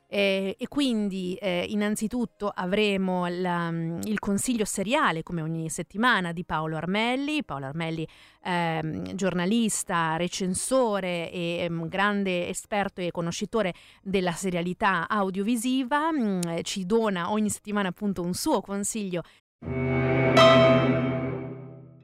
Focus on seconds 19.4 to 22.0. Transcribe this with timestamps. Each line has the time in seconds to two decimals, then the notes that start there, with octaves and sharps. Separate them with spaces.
19.64 E2 C3
20.37 E5 C6 D#6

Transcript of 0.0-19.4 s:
Eh, e quindi eh, innanzitutto avremo la, mm, il consiglio seriale come ogni settimana di Paolo Armelli, Paolo Armelli eh, giornalista, recensore e um, grande esperto e conoscitore della serialità audiovisiva, mh, mm, ci dona ogni settimana appunto un suo consiglio